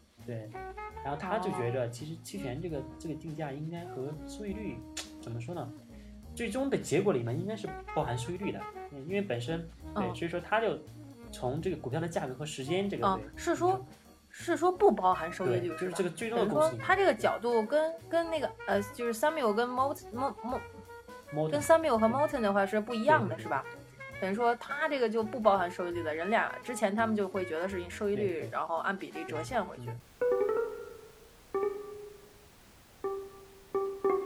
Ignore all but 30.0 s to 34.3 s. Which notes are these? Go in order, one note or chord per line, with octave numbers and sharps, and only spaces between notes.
B4
G4
G#4
A4
A#4
G4
G#4
G4
G4
G4
F#4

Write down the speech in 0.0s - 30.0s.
对，然后他就觉哦得其实期权这个这个定价应该和收益率怎么说呢？最终的结果里面应该是包含收益率的，嗯因为本身对，嗯所以说他就从这个股票的价格和时间这个啊对，是说是说不包含收益，率就是吧这个最终等于。说他这个角度跟跟那个呃，就是 Samuel 跟 Mot Mot Mot 跟 Samuel 和 Moulton 的话是不一样的，是吧？等于说他这个就不包含收益率的，人俩之前他们就会觉得是收益率然后按比例折现回去。